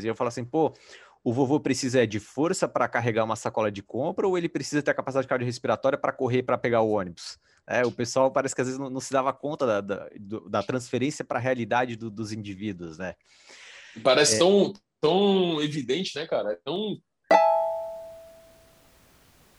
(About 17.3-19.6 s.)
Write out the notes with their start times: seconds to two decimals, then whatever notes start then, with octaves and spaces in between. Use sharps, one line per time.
17.31 E5 G#5 A5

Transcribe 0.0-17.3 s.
E eu falo assim, pô, o vovô precisa de força para carregar uma sacola de compra ou ele precisa ter a capacidade cardiorrespiratória para correr para pegar o ônibus? É, o pessoal parece que às vezes não, não se dava conta da, da, da transferência para a realidade do, dos indivíduos, né? Parece é... tão, tão evidente, né, cara? É tão,